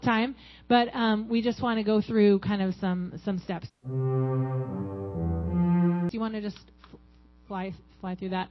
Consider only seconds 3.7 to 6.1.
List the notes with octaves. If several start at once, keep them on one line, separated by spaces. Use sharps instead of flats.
C3
G2
E2
F3